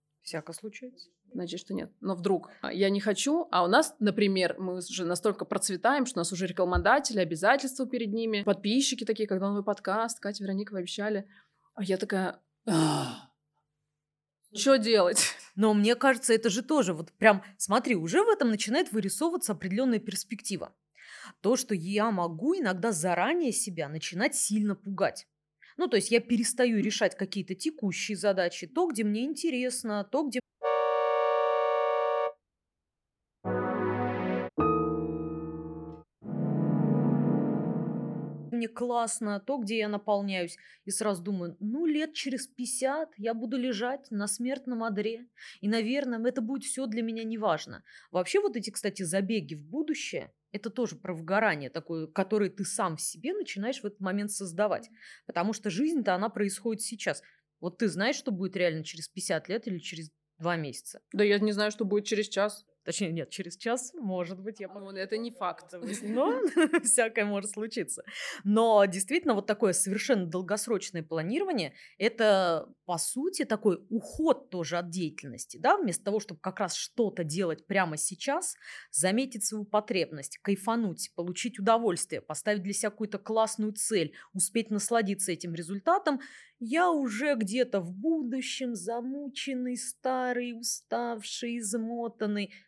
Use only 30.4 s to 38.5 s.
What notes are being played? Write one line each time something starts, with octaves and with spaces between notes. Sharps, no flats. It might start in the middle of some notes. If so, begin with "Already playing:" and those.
A#4 C#5 D5 F#5
G#2 F#3 B3
D#2 E3 A4 D#6
D3 E3 F3 G#3 A#3 B3